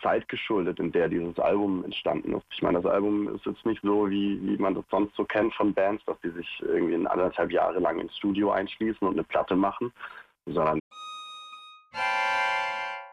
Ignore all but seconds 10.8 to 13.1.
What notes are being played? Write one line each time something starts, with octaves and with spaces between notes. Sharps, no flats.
D#6
C5 C#5 F5 G5 A5 B5